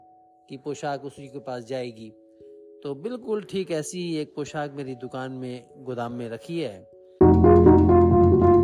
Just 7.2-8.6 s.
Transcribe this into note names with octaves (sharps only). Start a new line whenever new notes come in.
F1 D#4 F#4
F4 G#4
F1 D#4 F#4
F4
F#1 F4
F#4
F4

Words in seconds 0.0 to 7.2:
कि पोशाक उसी के पास जाएगी। तो बिल्कुल ठीक ऐसी ही एक पोशाक मेरी दुकान में, गोदाम में रखी है।